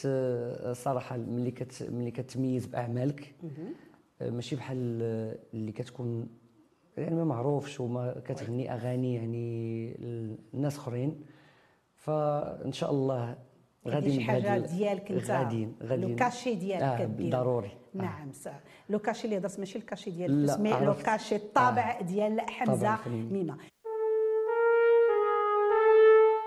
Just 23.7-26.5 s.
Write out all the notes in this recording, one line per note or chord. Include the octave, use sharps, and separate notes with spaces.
A4
A#4
G#4
A4